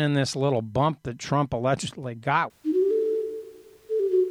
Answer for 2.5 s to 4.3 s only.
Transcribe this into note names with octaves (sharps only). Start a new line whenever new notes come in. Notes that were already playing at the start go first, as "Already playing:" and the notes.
D#4
F#4
G4
A4
A4
G4
F#4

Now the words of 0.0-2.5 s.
in this little bump that Trump allegedly got,